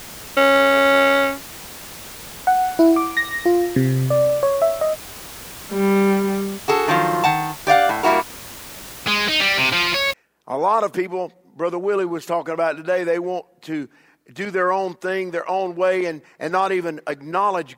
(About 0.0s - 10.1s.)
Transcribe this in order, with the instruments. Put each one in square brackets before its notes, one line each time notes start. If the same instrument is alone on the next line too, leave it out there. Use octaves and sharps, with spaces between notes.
[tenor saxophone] C#4
[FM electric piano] F#5
E4
D6
A#6
F4
C3
D5
C#5
E5
D#5
[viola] G3
[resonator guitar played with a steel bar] F#4 G#4 A4
D#3 F3 F#3 F4
D#3 F#5 A5
G4 D5 F5 F#5
A2
G3 A#3 E4 F#4 A#4
[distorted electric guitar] G#3
D#4
G3
C3
F3
C#5